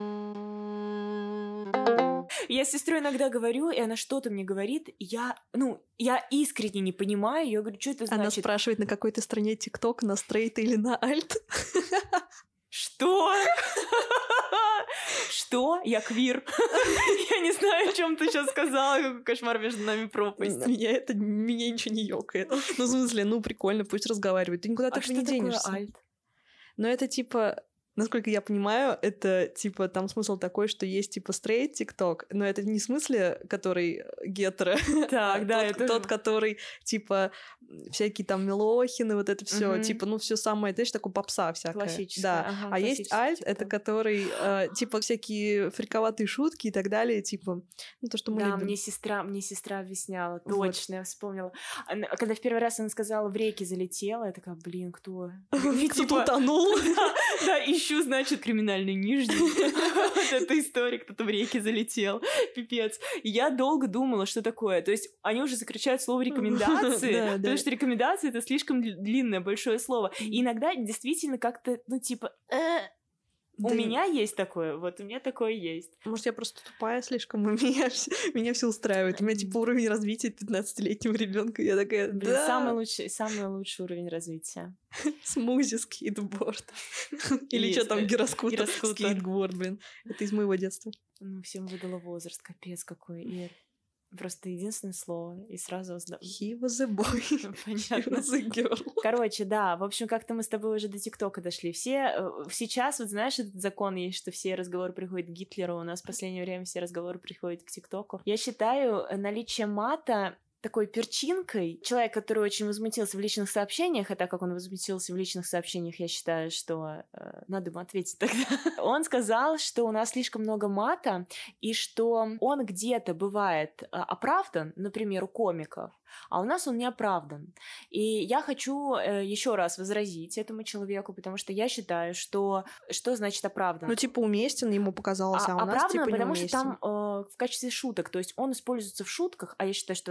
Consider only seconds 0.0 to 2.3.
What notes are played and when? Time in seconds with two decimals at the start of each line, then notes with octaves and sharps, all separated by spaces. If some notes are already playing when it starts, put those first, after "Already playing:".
Already playing: G#3
0.35 G#3
1.65 G3
1.73 G#3 C4
1.86 A#3
1.96 F3 C4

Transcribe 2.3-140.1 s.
Я с сестрой иногда говорю, и она что-то мне говорит, и я, ну, я искренне не понимаю, я говорю, что это значит? Она спрашивает, на какой то стране ТикТок, на стрейт или на альт? Что? Что? Я квир. Я не знаю, о чем ты сейчас сказала, какой кошмар между нами пропасть. Меня это, меня ничего не ёкает. Ну, в смысле, ну, прикольно, пусть разговаривает. Ты никуда а так не денешься. Но это типа насколько я понимаю, это типа там смысл такой, что есть типа стрейт тикток, но это не в смысле, который гетеро, Так, да, тот, это тот, который типа всякие там Милохины, вот это все, типа, ну все самое, знаешь, такое попса всякая. Классическая, Да. ага, а есть альт, это который э, типа всякие фриковатые шутки и так далее, типа, ну то, что мы Да, любим. мне сестра, мне сестра объясняла, Вот. точно, я вспомнила. Она- Когда в первый раз она сказала, в реке залетела, я такая, блин, кто? И Кто-то типа, утонул. Да, да, ищу, значит, криминальный нижний. Вот эта история, кто-то в реке залетел. Пипец. Я долго думала, что такое. То есть они уже сокращают слово рекомендации, Да, да. потому что рекомендации это слишком дл- длинное, большое слово. И иногда действительно как-то, ну, типа, «Э, у Да, меня есть такое, вот у меня такое есть. Может, я просто тупая слишком, и меня, меня все устраивает. У меня типа уровень развития 15-летнего ребенка. Я такая, Блин, да, самый лучший, самый лучший уровень развития. смузи скейтборд. Или что там, гироскутер, гироскутер. скейтборд, блин. Это из моего детства. Ну, всем выдала возраст, капец какой. Ир. Просто единственное слово, и сразу He was a boy. He Понятно. was a girl. Короче, да, в общем, как-то мы с тобой уже до ТикТока дошли. Все э, сейчас, вот знаешь, этот закон есть, что все разговоры приходят к Гитлеру, у нас в последнее время все разговоры приходят к ТикТоку. Я считаю э, наличие мата такой перчинкой. Человек, который очень возмутился в личных сообщениях, а так как он возмутился в личных сообщениях, я считаю, что э, надо ему ответить тогда. Он сказал, что у нас слишком много мата, и что он где-то бывает э, оправдан, например, у комиков, а у нас он не оправдан. И я хочу еще раз возразить этому человеку, потому что я считаю, что что значит оправдан? Ну, типа, уместен ему показалось, а, у нас, оправданно, типа, потому что неуместен. там э, в качестве шуток, то есть он используется в шутках, а я считаю, что